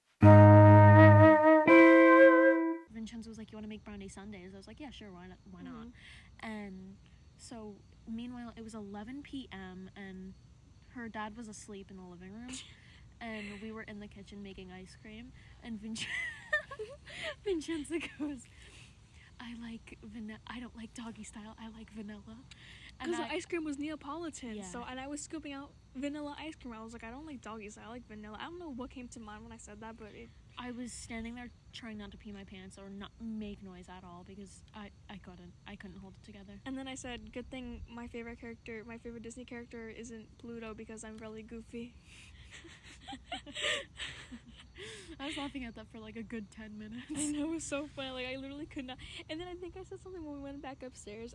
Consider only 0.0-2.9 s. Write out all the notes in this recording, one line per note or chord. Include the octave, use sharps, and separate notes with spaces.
G#2 D#4
E4 C5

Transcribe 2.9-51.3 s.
Vincenza was like, You wanna make brownie sundays? I was like, Yeah, sure, why not why not? Mhm. And so meanwhile it was eleven PM and her dad was asleep in the living room and we were in the kitchen making ice cream and Vincenza Vincenza goes I like vanilla. I don't like doggy style. I like vanilla. Because the ice cream was Neapolitan, Yeah. so and I was scooping out vanilla ice cream. I was like, I don't like doggies, I like vanilla. I don't know what came to mind when I said that, but it. I was standing there trying not to pee my pants or not make noise at all because I I couldn't I couldn't hold it together. And then I said, good thing my favorite character, my favorite Disney character, isn't Pluto because I'm really goofy. I was laughing at that for like a good ten minutes. I know it was so funny. Like I literally could not. And then I think I said something when we went back upstairs.